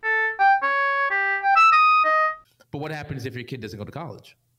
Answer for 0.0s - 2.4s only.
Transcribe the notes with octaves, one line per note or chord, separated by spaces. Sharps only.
A4
G5
C#5
G4
G5
E6
D#6
D#5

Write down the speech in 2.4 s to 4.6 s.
but what happens if your kid doesn't go to college